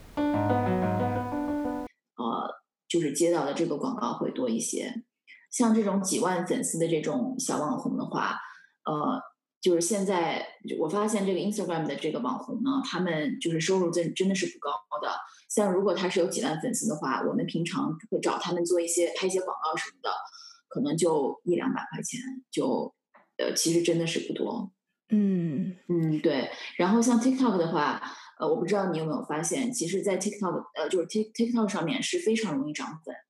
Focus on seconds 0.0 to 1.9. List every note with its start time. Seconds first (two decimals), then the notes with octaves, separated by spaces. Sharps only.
0.17 D4
0.34 G#2
0.50 B3
0.66 F#3
0.82 G#2
1.00 B3
1.15 B3
1.32 D4
1.48 D4
1.64 B3